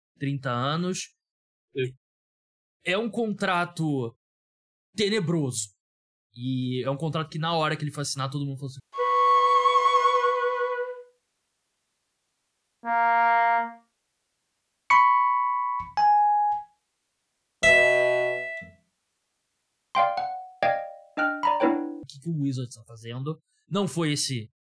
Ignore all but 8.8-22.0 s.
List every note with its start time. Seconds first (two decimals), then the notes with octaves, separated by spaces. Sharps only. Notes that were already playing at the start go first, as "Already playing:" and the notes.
8.99 B4 C#6
12.86 A#3
14.90 B5 C#6 C#7
15.97 G#5
17.63 B2 E5
19.95 D5 F5 G5 C6
20.17 F#5
20.63 D5 D#5 F5 G5 G#6 A#6
21.17 D4 D#5 G5 F6 F#6
21.43 D5 A#5 B5
21.60 B3 D4 E4 B4 C#5 G5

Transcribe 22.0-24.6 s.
o que, que o Wizards está fazendo? Não foi esse